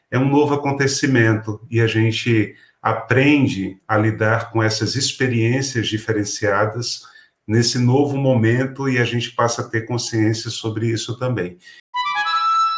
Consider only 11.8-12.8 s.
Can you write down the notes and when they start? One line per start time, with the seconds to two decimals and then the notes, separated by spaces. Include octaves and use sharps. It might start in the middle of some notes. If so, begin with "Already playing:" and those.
11.94 B5
12.05 D6
12.15 G#5
12.25 E6
12.35 E6